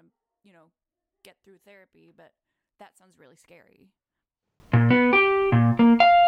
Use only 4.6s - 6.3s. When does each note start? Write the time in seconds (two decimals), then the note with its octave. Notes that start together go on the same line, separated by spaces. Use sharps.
4.73 A#2
4.90 B3
5.13 G4
5.52 A#2
5.79 A#3
6.00 F5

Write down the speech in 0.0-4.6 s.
to you know get through therapy but that sounds really scary